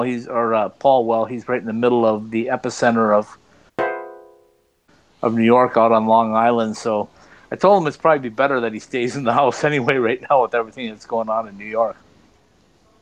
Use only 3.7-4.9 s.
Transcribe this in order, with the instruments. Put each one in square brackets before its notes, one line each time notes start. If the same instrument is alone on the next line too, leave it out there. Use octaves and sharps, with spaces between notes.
[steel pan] F4 G#4 B4 C5 E5 F#5